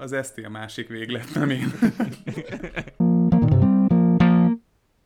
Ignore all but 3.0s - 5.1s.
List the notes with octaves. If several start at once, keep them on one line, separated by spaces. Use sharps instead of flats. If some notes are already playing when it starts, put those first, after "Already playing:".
Already playing: F3 A#3
F3 A#3
A#2 D#3
G2 C3
G3 C4
F3 A#3
F3 A#3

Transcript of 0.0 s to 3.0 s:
az Eszti a másik véglet, nem én.